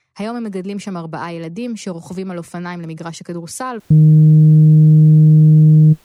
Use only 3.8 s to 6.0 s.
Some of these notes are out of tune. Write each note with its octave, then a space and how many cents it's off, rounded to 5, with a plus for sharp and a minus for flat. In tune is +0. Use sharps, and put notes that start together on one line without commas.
D#3 -10